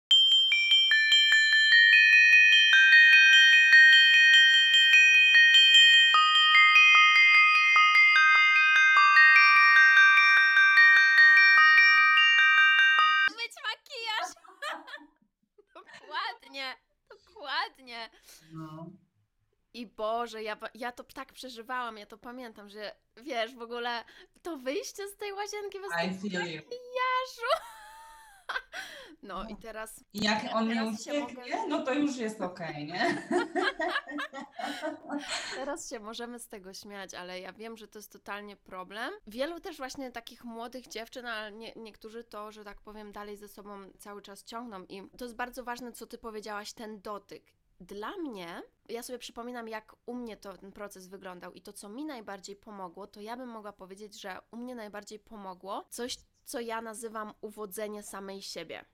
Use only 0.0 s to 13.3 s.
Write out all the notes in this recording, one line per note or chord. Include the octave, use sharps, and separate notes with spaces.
G7
G7
D7
G7
A6
G7
A6
A6
A#6
D#7
D#7
D#7
G7
G6
A#6
D#7
G7
D#7
A#6
G7
D#7
G7
G7
G7
D#7
D#7
A#6
G7
G7
G7
D#6
G7
C7
D#7
D#6
C7
C7
D#7
D#6
C7
G6
D#6
D#7
G6
D6
A#6
D7
D7
G6
G6
D7
G6
G6
A#6
G6
A#6
D7
D#6
D7
D7
F7
G6
G6
G6
D#6